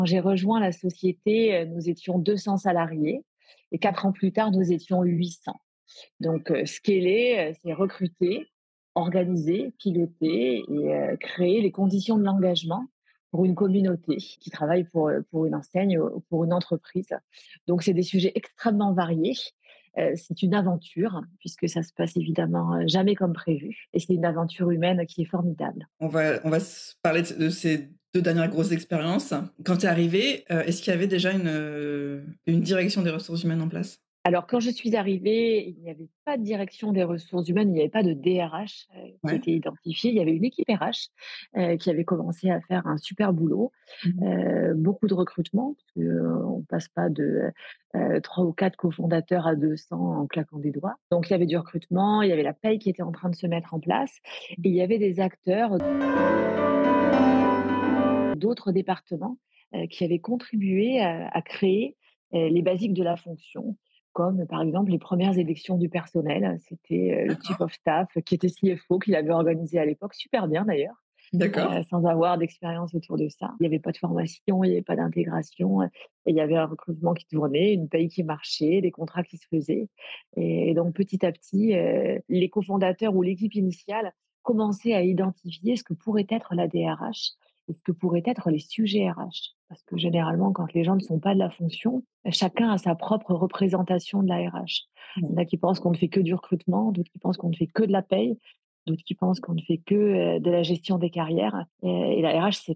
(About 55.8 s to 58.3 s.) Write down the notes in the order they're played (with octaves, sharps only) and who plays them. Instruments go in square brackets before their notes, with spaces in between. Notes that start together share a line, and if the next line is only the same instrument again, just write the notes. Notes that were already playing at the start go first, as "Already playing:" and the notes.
Already playing: [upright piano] F#2 D5
C5
B4
D3 F#3 A3 C5
E4
F#2 D4
B3
D3 F#3 A3
C4
G2 B3
B3
D3 A3 C4
D4